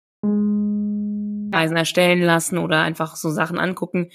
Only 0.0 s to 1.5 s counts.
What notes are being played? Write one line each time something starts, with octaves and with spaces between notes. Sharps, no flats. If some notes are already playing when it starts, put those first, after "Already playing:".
G#3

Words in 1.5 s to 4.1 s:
Reisen erstellen lassen oder einfach so Sachen angucken.